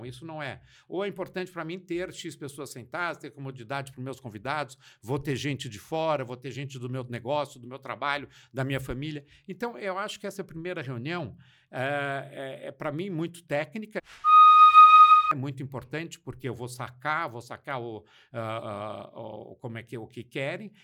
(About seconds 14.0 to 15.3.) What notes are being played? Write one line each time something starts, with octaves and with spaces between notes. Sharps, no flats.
D#6